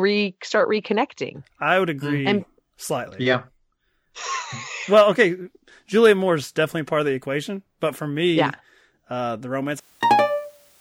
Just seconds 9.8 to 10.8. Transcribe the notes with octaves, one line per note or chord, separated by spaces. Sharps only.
A#5
G#5
D5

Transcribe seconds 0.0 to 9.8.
re start reconnecting. I would agree And- slightly. yeah, Well, okay, Julianne Moore is definitely part of the equation, but for me, Yeah. Uh, the romance,